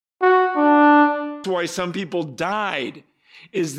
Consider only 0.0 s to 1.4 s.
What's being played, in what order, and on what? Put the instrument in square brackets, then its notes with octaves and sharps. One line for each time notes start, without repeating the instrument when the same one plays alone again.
[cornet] F#4
D4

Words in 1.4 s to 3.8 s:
why some people died is